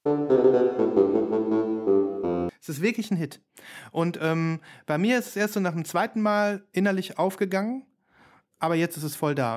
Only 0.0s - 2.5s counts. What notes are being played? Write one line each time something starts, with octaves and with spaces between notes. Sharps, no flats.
D3
C3
B2
C3
B2
A2
G2
A2
A2
A2
G2
F2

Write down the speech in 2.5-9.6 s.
Es ist wirklich ein Hit. Und ähm, bei mir ist es erst so nach dem zweiten Mal innerlich aufgegangen, aber jetzt ist es voll da.